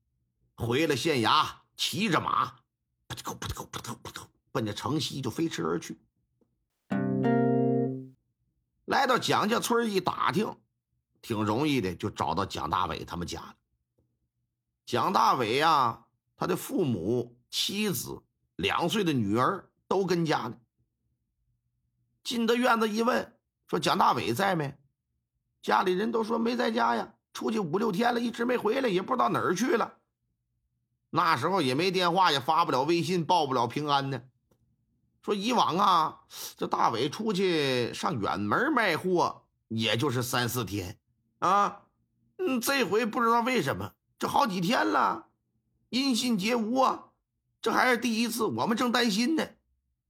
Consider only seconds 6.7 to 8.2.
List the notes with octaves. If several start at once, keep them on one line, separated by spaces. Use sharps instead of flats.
G2 C3
A#3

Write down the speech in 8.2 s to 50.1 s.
来到蒋家村一打听，挺容易的，就找到蒋大伟他们家了。蒋大伟呀，他的父母、妻子、两岁的女儿都跟家呢。进到院子一问，说蒋大伟在没？家里人都说没在家呀，出去五六天了，一直没回来，也不知道哪儿去了。那时候也没电话，也发不了微信，报不了平安呢。说以往啊，这大伟出去上远门卖货，也就是三四天啊。嗯，这回不知道为什么，这好几天了，音信皆无啊。这还是第一次，我们正担心呢。